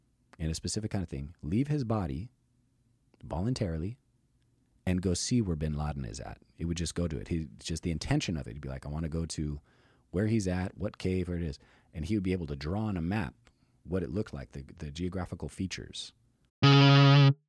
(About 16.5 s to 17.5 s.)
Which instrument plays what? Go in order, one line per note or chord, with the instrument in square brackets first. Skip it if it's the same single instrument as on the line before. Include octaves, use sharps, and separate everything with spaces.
[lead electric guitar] C#3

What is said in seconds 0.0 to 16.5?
and a specific kind of thing, leave his body voluntarily, and go see where bin Laden is at. He would just go to it. He just the intention of it. He'd be like, I want to go to where he's at, what cave, where it is and he would be able to draw on a map what it looked like, the, the geographical features